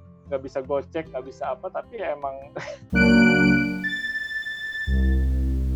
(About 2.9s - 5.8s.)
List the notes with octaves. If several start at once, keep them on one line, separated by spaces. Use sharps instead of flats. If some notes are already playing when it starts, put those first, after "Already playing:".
C#2 F#3 A#3 D4 F#6 D7
A6
C2